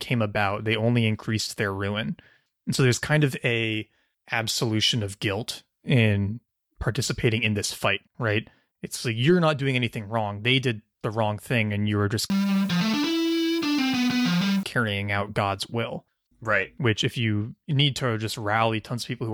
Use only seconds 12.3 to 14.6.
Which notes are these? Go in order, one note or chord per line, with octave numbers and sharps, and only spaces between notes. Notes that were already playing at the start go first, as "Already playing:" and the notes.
Already playing: G3
F3
A3
D4
E4
D4
C4
B3
B3
F3
G3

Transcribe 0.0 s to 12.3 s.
came about. They only increased their ruin. And so there's kind of a absolution of guilt in participating in this fight, right? It's like you're not doing anything wrong. They did the wrong thing and you are just